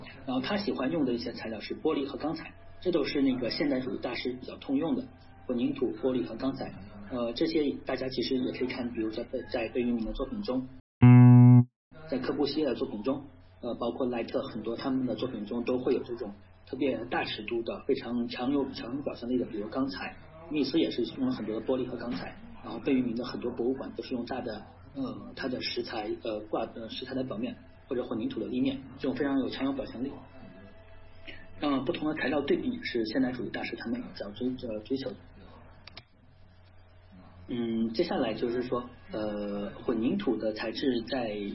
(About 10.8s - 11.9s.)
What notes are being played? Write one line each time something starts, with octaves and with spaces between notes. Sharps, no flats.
B2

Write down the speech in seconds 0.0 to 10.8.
然后他喜欢用的一些材料是玻璃和钢材，这都是那个现代主义大师比较通用的，混凝土、玻璃和钢材。呃，这些大家其实也可以看，比如在在贝聿铭的作品中，